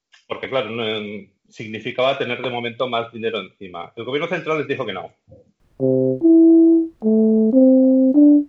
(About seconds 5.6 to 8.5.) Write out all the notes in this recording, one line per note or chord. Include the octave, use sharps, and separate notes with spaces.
C3
E4
A3
C4
D4